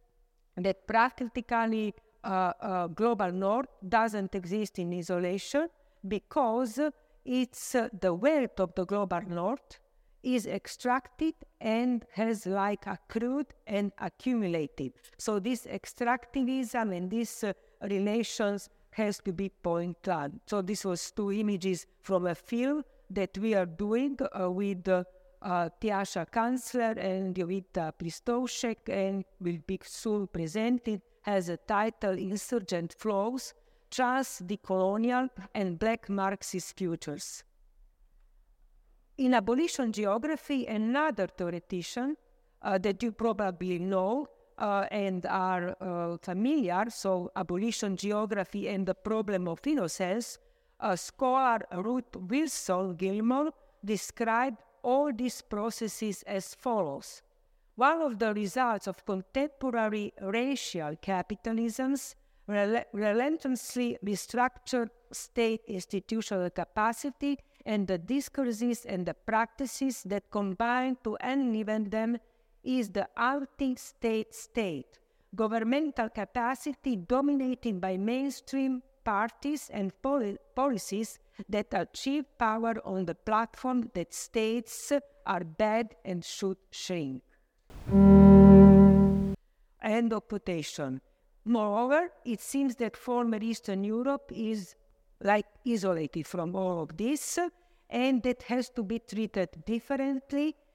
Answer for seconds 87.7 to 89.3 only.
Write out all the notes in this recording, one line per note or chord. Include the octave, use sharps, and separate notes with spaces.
D#2 G3